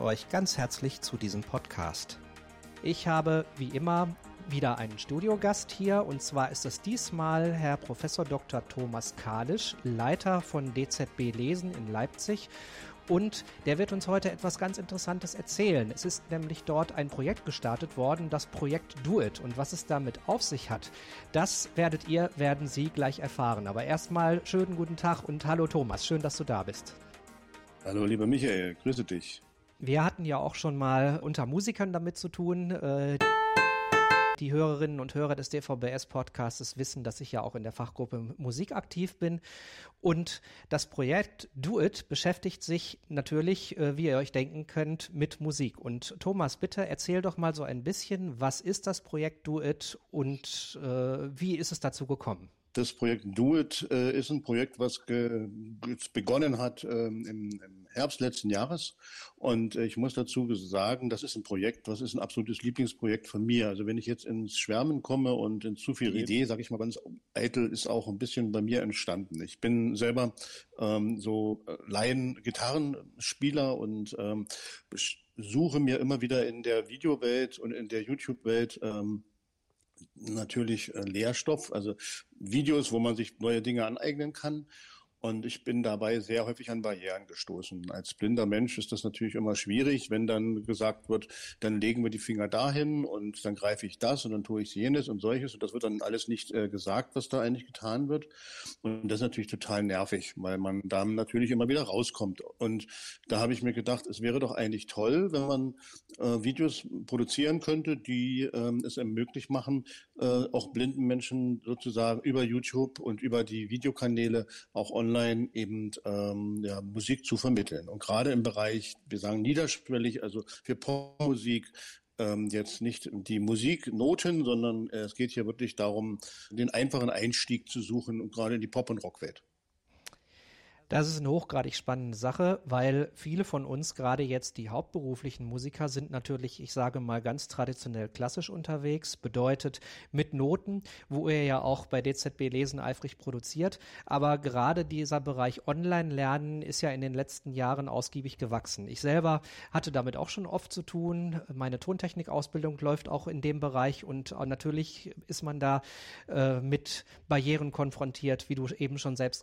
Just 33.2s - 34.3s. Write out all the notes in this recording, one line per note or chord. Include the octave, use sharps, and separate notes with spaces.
A4
C5
A4
C5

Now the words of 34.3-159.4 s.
die Hörerinnen und Hörer des DVBS-Podcastes wissen, dass ich ja auch in der Fachgruppe Musik aktiv bin. Und das Projekt Do It beschäftigt sich natürlich, äh, wie ihr euch denken könnt, mit Musik. Und Thomas, bitte erzähl doch mal so ein bisschen, was ist das Projekt Do It und äh, wie ist es dazu gekommen? Das Projekt Do It äh, ist ein Projekt, was begonnen hat ähm, im, im, Herbst letzten Jahres. Und äh, ich muss dazu sagen, das ist ein Projekt, was ist ein absolutes Lieblingsprojekt von mir. Also wenn ich jetzt ins Schwärmen komme und in zu viel Idee, sage ich mal ganz eitel, ist auch ein bisschen bei mir entstanden. Ich bin selber ähm, so äh, Laien-Gitarrenspieler und ähm, suche mir immer wieder in der Videowelt und in der YouTube-Welt ähm, natürlich äh, Lehrstoff, also Videos, wo man sich neue Dinge aneignen kann. Und ich bin dabei sehr häufig an Barrieren gestoßen. Als blinder Mensch ist das natürlich immer schwierig, wenn dann gesagt wird, dann legen wir die Finger dahin und dann greife ich das und dann tue ich jenes und solches. Und das wird dann alles nicht äh, gesagt, was da eigentlich getan wird. Und das ist natürlich total nervig, weil man da natürlich immer wieder rauskommt. Und da habe ich mir gedacht, es wäre doch eigentlich toll, wenn man äh, Videos produzieren könnte, die äh, es ermöglicht machen, äh, auch blinden Menschen sozusagen über YouTube und über die Videokanäle auch online online eben ähm, ja, Musik zu vermitteln. Und gerade im Bereich, wir sagen niederschwellig, also für Popmusik, ähm, jetzt nicht die Musiknoten, sondern es geht hier wirklich darum, den einfachen Einstieg zu suchen und gerade in die Pop- und Rockwelt. Das ist eine hochgradig spannende Sache, weil viele von uns, gerade jetzt die hauptberuflichen Musiker, sind natürlich, ich sage mal, ganz traditionell klassisch unterwegs, bedeutet mit Noten, wo ihr ja auch bei DZB Lesen eifrig produziert. Aber gerade dieser Bereich Online-Lernen ist ja in den letzten Jahren ausgiebig gewachsen. Ich selber hatte damit auch schon oft zu tun. Meine Tontechnik-Ausbildung läuft auch in dem Bereich und natürlich ist man da äh, mit Barrieren konfrontiert, wie du eben schon selbst